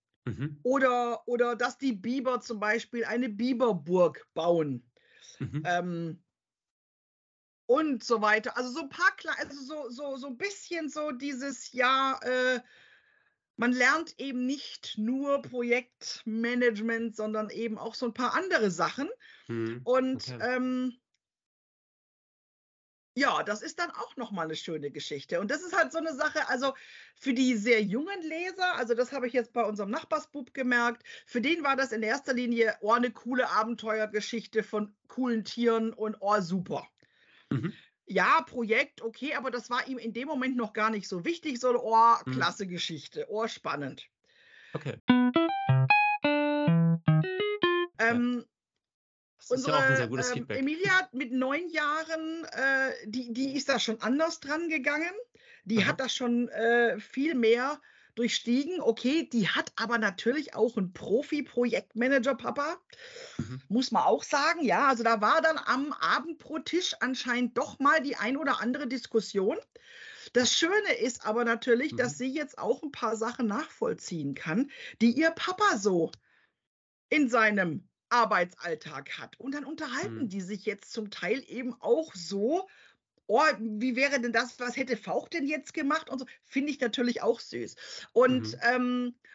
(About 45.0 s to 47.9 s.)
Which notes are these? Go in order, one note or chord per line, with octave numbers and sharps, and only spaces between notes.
B3
E4
G5
C3
G#5
D4
E3
D#3
F#4
G#4
F4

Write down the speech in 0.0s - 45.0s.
Mhm. Oder, oder dass die Biber zum Beispiel eine Biberburg bauen. Mhm. Ähm, und so weiter. Also so ein paar, also so, so, so ein bisschen so dieses, ja, äh, man lernt eben nicht nur Projektmanagement, sondern eben auch so ein paar andere Sachen. Hm, und okay. ähm, ja, das ist dann auch nochmal eine schöne Geschichte. Und das ist halt so eine Sache, also für die sehr jungen Leser, also das habe ich jetzt bei unserem Nachbarsbub gemerkt, für den war das in erster Linie, oh, eine coole Abenteuergeschichte von coolen Tieren und oh, super. Mhm ja, Projekt, okay, aber das war ihm in dem Moment noch gar nicht so wichtig, so, oh, mhm. klasse mhm. Geschichte, oh, spannend. Okay.